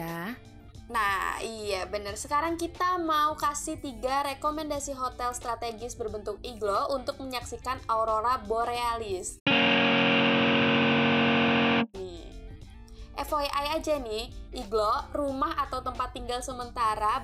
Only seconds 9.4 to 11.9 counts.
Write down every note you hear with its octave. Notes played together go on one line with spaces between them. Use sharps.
A#3 C#4